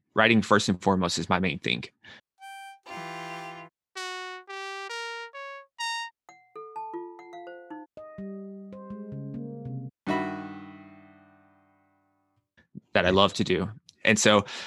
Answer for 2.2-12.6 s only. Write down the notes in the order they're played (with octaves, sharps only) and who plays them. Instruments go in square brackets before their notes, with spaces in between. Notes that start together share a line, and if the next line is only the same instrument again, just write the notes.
[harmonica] G5
[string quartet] E3 F4 [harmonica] G4
[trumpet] F#4
G4
A#4
C#5
A#5
[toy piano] F#5
A4
A5
F4
F#5
F5
C5
D#4
[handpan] D#5
G3
C5
G#3
C#3
A#3
C3
[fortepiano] G2 D#3 F#4 E5 B5